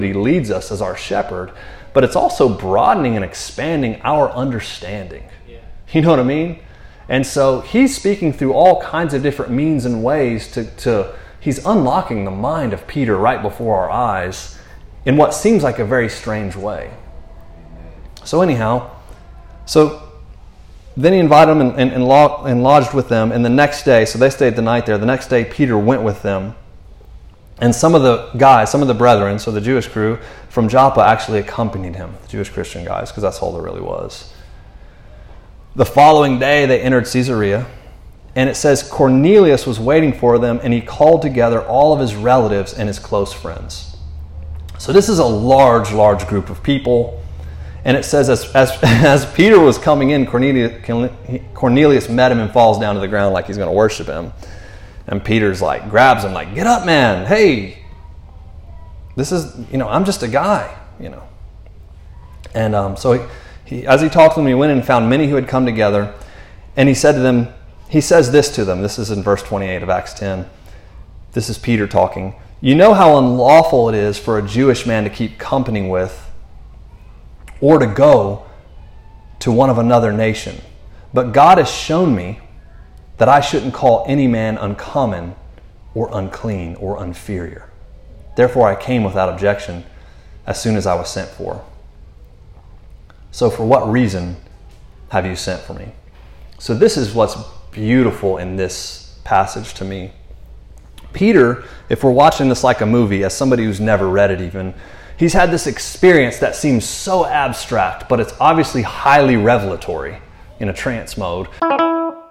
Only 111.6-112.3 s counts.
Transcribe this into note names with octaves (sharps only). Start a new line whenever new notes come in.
E4
C#4
E4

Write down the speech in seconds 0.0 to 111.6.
He leads us as our shepherd, but it's also broadening and expanding our understanding. Yeah. You know what I mean? And so he's speaking through all kinds of different means and ways to, to he's unlocking the mind of Peter right before our eyes in what seems like a very strange way. So anyhow, so then he invited them and, and, and, and lodged with them. And the next day, so they stayed the night there. The next day, Peter went with them. And some of the guys, some of the brethren, so the Jewish crew from Joppa actually accompanied him, the Jewish Christian guys, because that's all there really was. The following day, they entered Caesarea, and it says Cornelius was waiting for them, and he called together all of his relatives and his close friends. So, this is a large, large group of people. And it says, as, as, as Peter was coming in, Cornelius, Cornelius met him and falls down to the ground like he's going to worship him. And Peter's like, grabs him, like, get up, man. Hey, this is, you know, I'm just a guy, you know. And um, so he, he, as he talked to them, he went and found many who had come together. And he said to them, he says this to them. This is in verse 28 of Acts 10. This is Peter talking. You know how unlawful it is for a Jewish man to keep company with or to go to one of another nation. But God has shown me that I shouldn't call any man uncommon or unclean or inferior. Therefore, I came without objection as soon as I was sent for. So, for what reason have you sent for me? So, this is what's beautiful in this passage to me. Peter, if we're watching this like a movie, as somebody who's never read it even, he's had this experience that seems so abstract, but it's obviously highly revelatory in a trance mode.